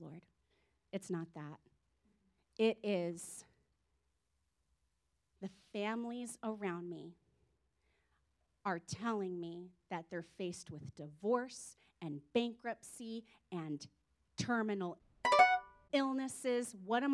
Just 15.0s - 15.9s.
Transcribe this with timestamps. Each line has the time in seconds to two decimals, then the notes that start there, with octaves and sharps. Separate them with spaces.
15.25 B5
15.32 D5
15.39 F#5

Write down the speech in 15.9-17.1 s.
illnesses. What am